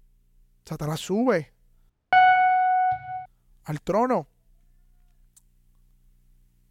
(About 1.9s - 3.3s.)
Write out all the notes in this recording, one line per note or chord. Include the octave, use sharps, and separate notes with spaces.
F#5